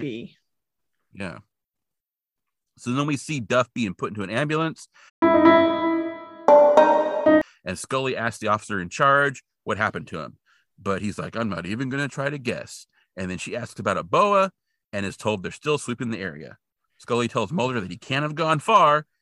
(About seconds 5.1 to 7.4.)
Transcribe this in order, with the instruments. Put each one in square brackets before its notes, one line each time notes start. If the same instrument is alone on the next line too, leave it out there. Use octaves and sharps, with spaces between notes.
[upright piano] E4
D#4
E4
[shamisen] D4
D#4
[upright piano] D#4